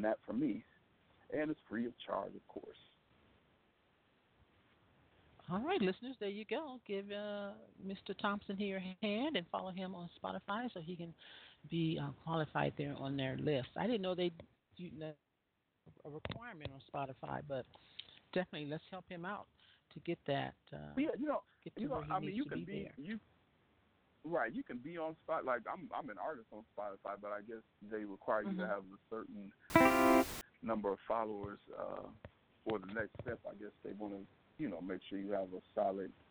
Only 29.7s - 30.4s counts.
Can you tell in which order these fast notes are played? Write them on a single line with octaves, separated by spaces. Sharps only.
E4 C4 G4 F4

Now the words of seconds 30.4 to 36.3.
number of followers uh, for the next step. I guess they want to, you know, make sure you have a solid